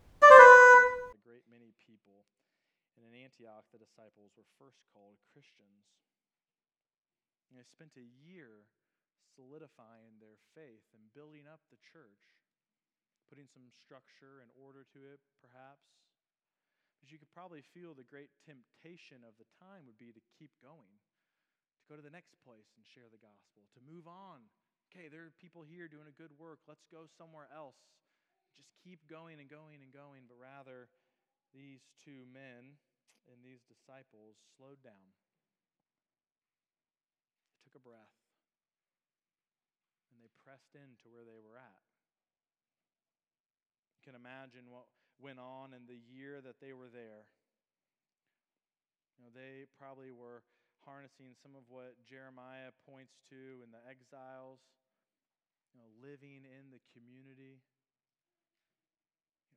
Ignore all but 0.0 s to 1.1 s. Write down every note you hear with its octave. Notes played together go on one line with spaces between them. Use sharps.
D5
C5
B4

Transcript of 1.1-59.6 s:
a great many people. And in Antioch, the disciples were first called Christians. They spent a year solidifying their faith and building up the church, putting some structure and order to it, perhaps. But you could probably feel the great temptation of the time would be to keep going, to go to the next place and share the gospel, to move on. Okay, there are people here doing a good work. Let's go somewhere else. Just keep going and going and going. But rather, these two men and these disciples slowed down took a breath, and they pressed into where they were at. You can imagine what went on in the year that they were there. You know, they probably were harnessing some of what Jeremiah points to in the exiles, you know, living in the community, you